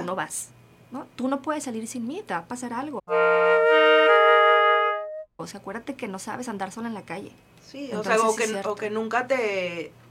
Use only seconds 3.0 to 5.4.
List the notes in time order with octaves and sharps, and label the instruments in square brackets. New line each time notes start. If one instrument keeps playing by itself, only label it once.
[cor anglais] F3 [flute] A#4 [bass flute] D#5
[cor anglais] D#4
G#4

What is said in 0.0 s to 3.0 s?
no vas. ¿no? Tú no puedes salir sin mí, te va a pasar algo.